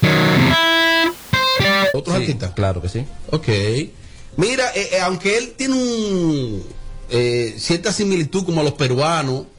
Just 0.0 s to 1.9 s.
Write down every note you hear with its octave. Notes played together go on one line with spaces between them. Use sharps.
D#3 F#3
E2 C3
E4
C5
G4 D5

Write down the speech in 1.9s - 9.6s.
otros Sí, artistas? Claro que sí. Ok. Mira, eh, eh, aunque él tiene un eh, cierta similitud como a los peruanos.